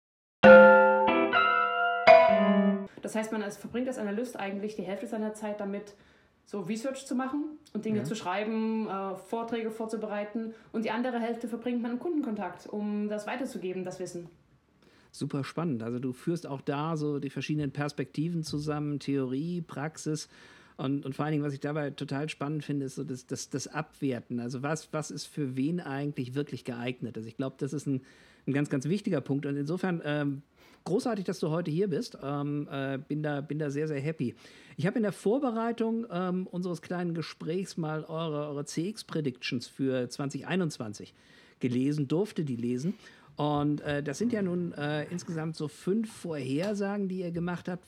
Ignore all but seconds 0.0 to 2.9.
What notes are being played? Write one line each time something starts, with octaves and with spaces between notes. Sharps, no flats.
G#3 G4 C5 A5 F6
B3 E4 G4
B4 F5 E6
B3 B4 E5 F5
G3 G#3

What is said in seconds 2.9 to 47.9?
Das heißt, man verbringt als Analyst eigentlich die Hälfte seiner Zeit damit, so Research zu machen und Dinge ja. zu schreiben, äh, Vorträge vorzubereiten und die andere Hälfte verbringt man im Kundenkontakt, um das weiterzugeben, das Wissen. Super spannend. Also du führst auch da so die verschiedenen Perspektiven zusammen, Theorie, Praxis. Und, und vor allen Dingen, was ich dabei total spannend finde, ist so das, das, das Abwerten. Also was, was ist für wen eigentlich wirklich geeignet? Also ich glaube, das ist ein, ein ganz, ganz wichtiger Punkt. Und insofern ähm, großartig, dass du heute hier bist. Ähm, äh, bin, da, bin da sehr, sehr happy. Ich habe in der Vorbereitung ähm, unseres kleinen Gesprächs mal eure, eure CX-Predictions für 2021 gelesen, durfte die lesen. Und äh, das sind ja nun äh, insgesamt so fünf Vorhersagen, die ihr gemacht habt.